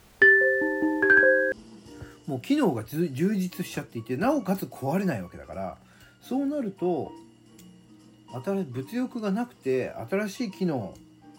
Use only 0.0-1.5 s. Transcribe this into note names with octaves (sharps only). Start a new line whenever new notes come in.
G4 A6
C5
D#4
D#4
G4 G#6
G6
G#6
C5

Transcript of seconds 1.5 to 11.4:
もう機能が充実しちゃっていて、なおかつ壊れないわけだから、そうなると、新物欲がなくて、新しい機能